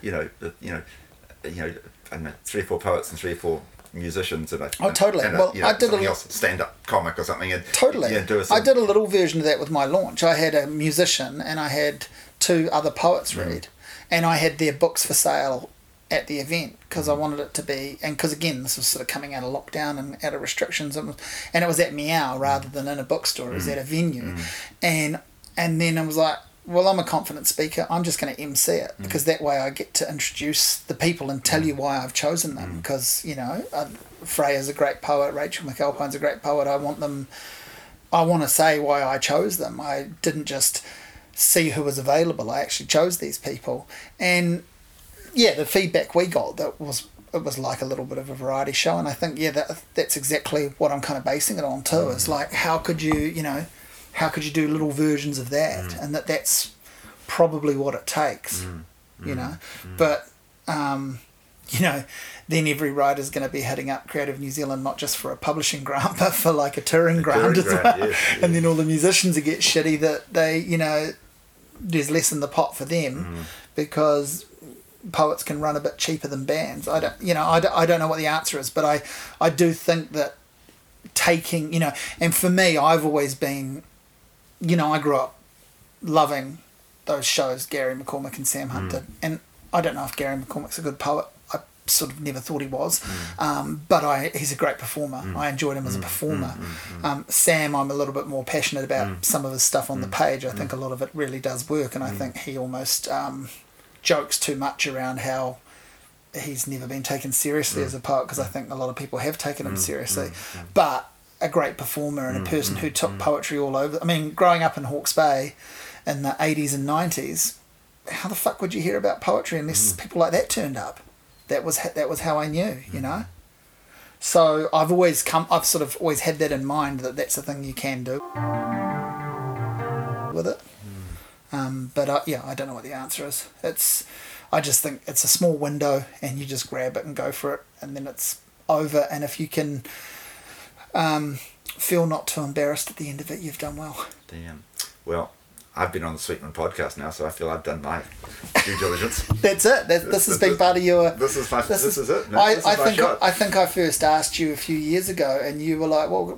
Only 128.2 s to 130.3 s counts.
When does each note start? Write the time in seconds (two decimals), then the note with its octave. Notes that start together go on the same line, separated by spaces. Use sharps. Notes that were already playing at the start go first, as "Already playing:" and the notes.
Already playing: F4 G4
128.35 A#2 D4
128.54 A#3
128.72 G3
128.90 D3
129.20 D3
129.32 C3
129.56 A#2
129.79 C3 A#3
130.07 A#2
130.15 C3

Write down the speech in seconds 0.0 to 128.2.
You know, you know, you know, I don't know, three or four poets and three or four musicians and a, Oh, totally. and a, Well, you know, I did a something li- else, stand up comic or something. And, Totally. Yeah, do a I did a little version of that with my launch. I had a musician and I had two other poets Mm. read, and I had their books for sale at the event because Mm. I wanted it to be, and because again, this was sort of coming out of lockdown and out of restrictions, and, and it was at Meow rather than in a bookstore. It Mm. was at a venue, and and then I was like. Well, I'm a confident speaker. I'm just going to MC it Mm. because that way I get to introduce the people and tell you why I've chosen them. Because you know, uh, Freya's a great poet. Rachel McAlpine's a great poet. I want them I want to say why I chose them. I didn't just see who was available. I actually chose these people, and yeah, the feedback we got that was it was like a little bit of a variety show, and I think yeah, that that's exactly what I'm kind of basing it on too. It's like how could you you know how could you do little versions of that, mm. and that that's probably what it takes, mm. Mm. you know, but. um you know, then every writer's going to be heading up Creative New Zealand not just for a publishing grant, but for like a touring grant touring as grant, well. yes, yes. And then all the musicians will get shitty that they, you know, there's less in the pot for them because poets can run a bit cheaper than bands. I don't, you know, I don't, I don't know what the answer is, but I, I do think that taking, you know, and for me, I've always been, you know, I grew up loving those shows Gary McCormick and Sam Hunter. did. And I don't know if Gary McCormick's a good poet. I sort of never thought he was, mm. um, but I he's a great performer. Mm. I enjoyed him as a performer. Um, Sam, I'm a little bit more passionate about some of his stuff on the page. I think a lot of it really does work, and I think he almost um, jokes too much around how he's never been taken seriously as a poet because I think a lot of people have taken him seriously. But a great performer and a person who took poetry all over. I mean, growing up in Hawke's Bay in the 80s and 90s, how the fuck would you hear about poetry unless people like that turned up? That was that was how I knew, you know. So I've always come. I've sort of always had that in mind that that's the thing you can do